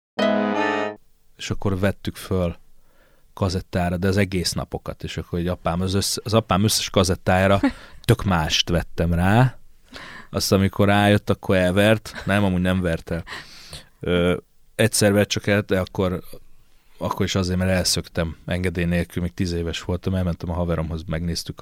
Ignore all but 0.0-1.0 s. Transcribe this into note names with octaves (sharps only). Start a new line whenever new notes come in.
G#2 G#3 B3 D#5 E5
A3 D4 D#4 A5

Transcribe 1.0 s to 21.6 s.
és akkor vettük föl kazettára, de az egész napokat, és akkor egy apám, az, össze, az apám összes kazettájára tök mást vettem rá, azt amikor rájött, akkor elvert, nem, amúgy nem vert el. Ö, egyszer vett csak el, de akkor, akkor is azért, mert elszöktem engedély nélkül, még tíz éves voltam, elmentem a haveromhoz, megnéztük